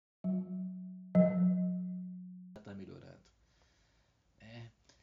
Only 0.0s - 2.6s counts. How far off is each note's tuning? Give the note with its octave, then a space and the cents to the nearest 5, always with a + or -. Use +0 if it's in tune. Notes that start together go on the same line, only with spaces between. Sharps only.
F#3 -5
F#3 -30